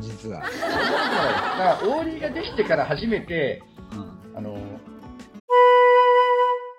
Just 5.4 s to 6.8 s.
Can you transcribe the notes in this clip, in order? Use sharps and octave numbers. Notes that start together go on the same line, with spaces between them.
B4 B5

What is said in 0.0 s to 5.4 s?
実は、だからオーリーができてから初めて、あの、